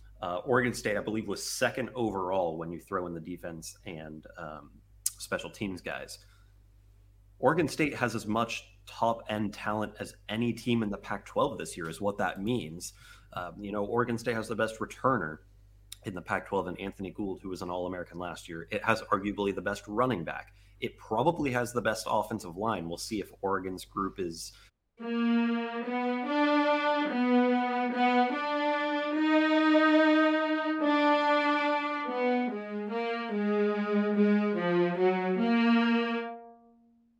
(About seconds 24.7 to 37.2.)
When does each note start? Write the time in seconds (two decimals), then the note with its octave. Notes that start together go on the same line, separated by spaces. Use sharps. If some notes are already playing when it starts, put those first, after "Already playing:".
25.01 A#3
25.84 B3
26.26 D4
27.09 B3
27.92 B3
28.34 D4
29.17 D#4
30.83 D4
32.08 B3
32.49 G#3
32.90 A#3
33.32 G#3
34.15 G#3
34.57 F3
34.98 F#3
35.39 A#3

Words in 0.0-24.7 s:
Uh, Oregon State, I believe, was second overall when you throw in the defense and um, special teams guys. Oregon State has as much top end talent as any team in the Pac 12 this year, is what that means. Um, you know, Oregon State has the best returner in the Pac 12 and Anthony Gould, who was an All American last year. It has arguably the best running back. It probably has the best offensive line. We'll see if Oregon's group is